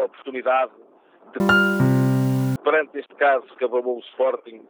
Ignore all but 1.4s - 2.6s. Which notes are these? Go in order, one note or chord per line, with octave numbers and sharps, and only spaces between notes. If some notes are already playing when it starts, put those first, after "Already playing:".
Already playing: G3 F4
F6
C3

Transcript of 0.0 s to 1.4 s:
oportunidade de,